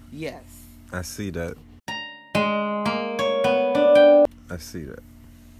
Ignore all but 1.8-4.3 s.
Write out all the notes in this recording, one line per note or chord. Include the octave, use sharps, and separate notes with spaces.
A#5
G#3
A#3
C#5
B3
D4
G5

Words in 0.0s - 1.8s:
Yes. I see that.